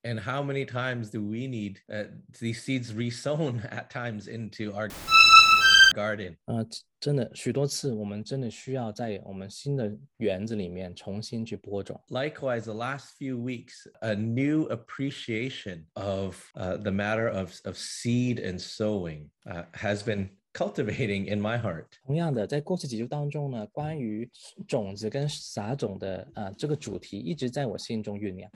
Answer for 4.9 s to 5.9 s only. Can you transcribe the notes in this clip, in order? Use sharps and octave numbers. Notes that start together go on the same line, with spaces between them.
E6
G6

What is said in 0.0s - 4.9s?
And how many times do we need uh, these seeds resown at times into our